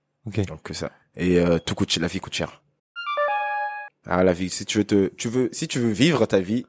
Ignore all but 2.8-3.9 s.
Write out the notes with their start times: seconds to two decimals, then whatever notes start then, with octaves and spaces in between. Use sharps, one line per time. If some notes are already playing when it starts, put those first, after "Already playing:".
2.96 F6
3.07 D6
3.17 D5
3.28 G#5